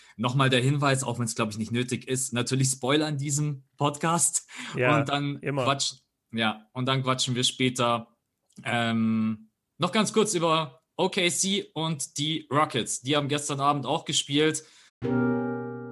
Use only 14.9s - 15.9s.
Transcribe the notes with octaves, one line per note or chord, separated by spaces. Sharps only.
B2 B3 C#4 G4 A#4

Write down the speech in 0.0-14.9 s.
Nochmal der Hinweis, auch wenn es, glaube ich, nicht nötig ist, natürlich Spoiler in diesem Podcast. Ja, und dann immer. Quatsch, ja, und dann quatschen wir später ähm, noch ganz kurz über OKC und die Rockets. Die haben gestern Abend auch gespielt.